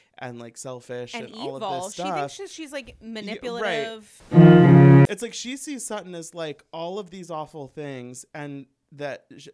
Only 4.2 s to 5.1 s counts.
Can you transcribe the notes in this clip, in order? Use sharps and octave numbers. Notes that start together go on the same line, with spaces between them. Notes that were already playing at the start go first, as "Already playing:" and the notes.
D#3 F3
C#3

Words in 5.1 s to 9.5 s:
It's like she sees Sutton as like all of these awful things, and that sh-